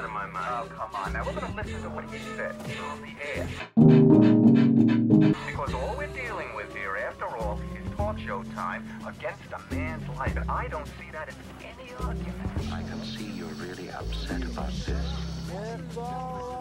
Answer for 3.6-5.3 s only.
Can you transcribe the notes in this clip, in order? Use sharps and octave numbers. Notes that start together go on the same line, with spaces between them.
C3 D#3 A#3
A#2 G#3 D#4
C#3 G3 A#3
A#2 G3 C4 D#4
C3 D#3 G#3 D#4